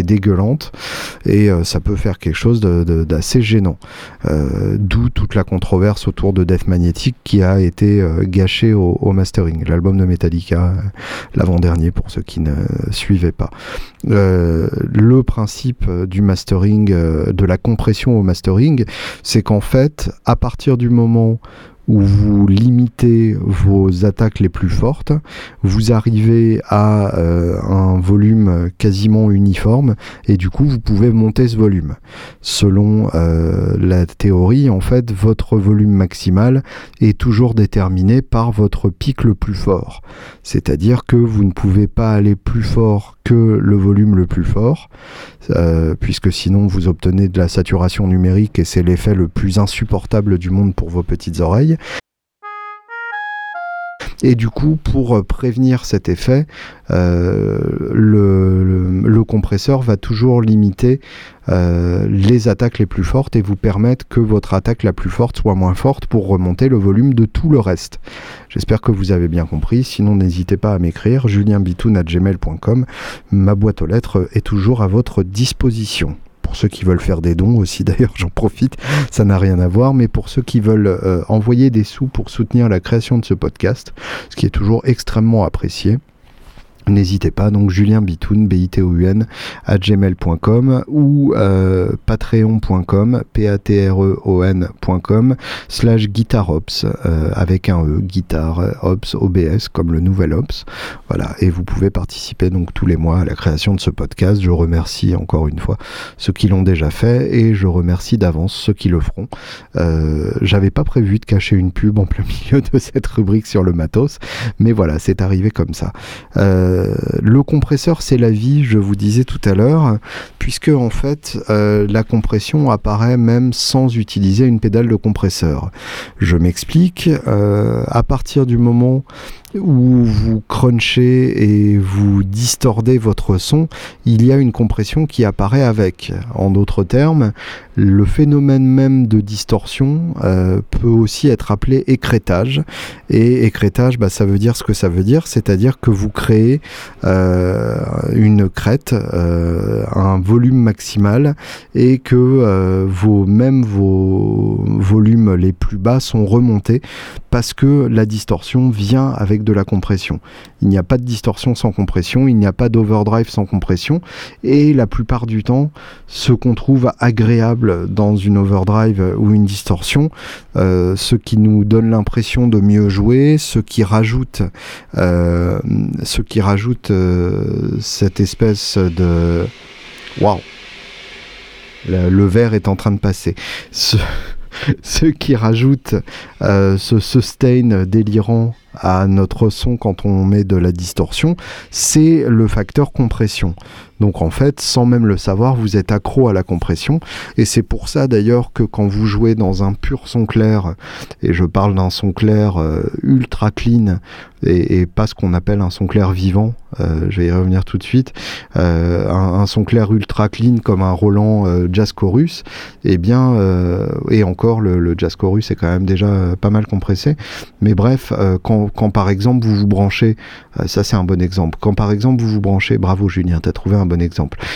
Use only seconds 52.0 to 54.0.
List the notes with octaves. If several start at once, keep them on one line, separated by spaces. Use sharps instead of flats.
G#4
A#4
G#5
F5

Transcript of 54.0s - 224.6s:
Et du coup, pour prévenir cet effet, euh, le, compresseur va toujours limiter euh, les attaques les plus fortes et vous permettre que votre attaque la plus forte soit moins forte pour remonter le volume de tout le reste. J'espère que vous avez bien compris. Sinon, n'hésitez pas à m'écrire julienbitoun.gmail.com. Ma boîte aux lettres est toujours à votre disposition pour ceux qui veulent faire des dons aussi d'ailleurs j'en profite ça n'a rien à voir mais pour ceux qui veulent euh, envoyer des sous pour soutenir la création de ce podcast ce qui est toujours extrêmement apprécié N'hésitez pas, donc Julien Bitoun, b i t o u n à gmail.com ou euh, patreon.com, p-a-t-r-e-o-n.com, slash guitarops, euh, avec un E, guitare, ops, OBS, comme le nouvel ops. Voilà, et vous pouvez participer donc tous les mois à la création de ce podcast. Je remercie encore une fois ceux qui l'ont déjà fait et je remercie d'avance ceux qui le feront. Euh, J'avais pas prévu de cacher une pub en plein milieu de cette rubrique sur le matos, mais voilà, c'est arrivé comme ça. Euh, euh, le compresseur, c'est la vie, je vous disais tout à l'heure, puisque en fait, euh, la compression apparaît même sans utiliser une pédale de compresseur. Je m'explique. Euh, à partir du moment où vous crunchez et vous distordez votre son, il y a une compression qui apparaît avec. En d'autres termes, le phénomène même de distorsion euh, peut aussi être appelé écrétage. Et écrétage, bah, ça veut dire ce que ça veut dire, c'est-à-dire que vous créez euh, une crête, euh, un volume maximal, et que vos, même vos volumes les plus bas sont remontés parce que la distorsion vient avec de la compression. Il n'y a pas de distorsion sans compression, il n'y a pas d'overdrive sans compression, et la plupart du temps, ce qu'on trouve agréable dans une overdrive ou une distorsion, euh, ce qui nous donne l'impression de mieux jouer, ce qui rajoute, euh, euh, cette espèce de waouh, le, verre est en train de passer. Ce, ce qui rajoute ce sustain délirant à notre son quand on met de la distorsion, c'est le facteur compression. Donc en fait, sans même le savoir, vous êtes accro à la compression. Et c'est pour ça d'ailleurs que quand vous jouez dans un pur son clair, et je parle d'un son clair euh, ultra clean, et, pas ce qu'on appelle un son clair vivant, euh, je vais y revenir tout de suite, euh, un, son clair ultra clean comme un Roland Jazz Chorus, et eh bien, et encore le, le, Jazz Chorus est quand même déjà pas mal compressé. Mais bref, quand, quand, par exemple vous vous branchez, ça c'est un bon exemple, quand par exemple vous vous branchez, bravo Julien, t'as trouvé un bon exemple.